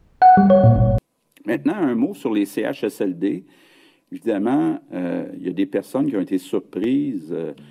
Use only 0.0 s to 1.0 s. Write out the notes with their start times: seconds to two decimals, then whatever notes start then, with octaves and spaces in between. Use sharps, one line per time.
0.22 F#5
0.37 G3
0.50 C#5
0.64 A#2
0.76 G1